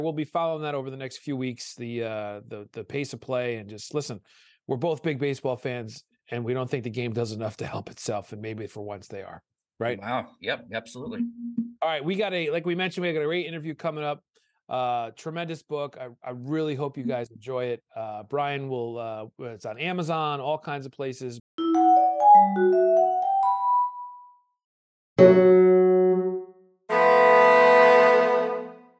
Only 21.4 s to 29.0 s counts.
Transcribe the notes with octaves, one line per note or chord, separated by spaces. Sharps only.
E4
F#5
D5
G#5
G3
F#4
E5
F#5
G5
B5
F#3
F3 A3 B3